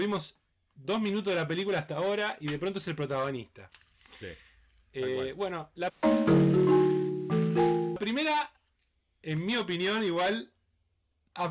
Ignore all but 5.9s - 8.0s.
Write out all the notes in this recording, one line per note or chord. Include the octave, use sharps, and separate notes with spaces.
A3 A#3 D#4 C#5 D#5 A#5
D3 F#3 E4 G#4 A#4
F#4
D#4 F#4 G#5
E3 A3 A4
F4 A#4 G5 G#5